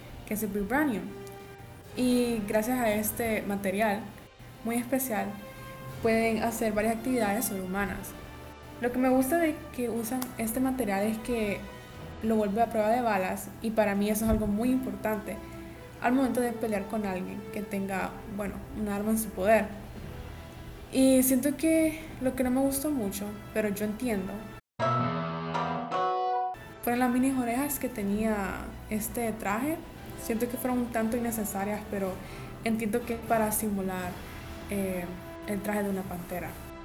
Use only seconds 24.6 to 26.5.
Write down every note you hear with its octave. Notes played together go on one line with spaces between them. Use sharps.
B2 A#3 E5
E2
G3 A#3 B3
F#3 F#4 B4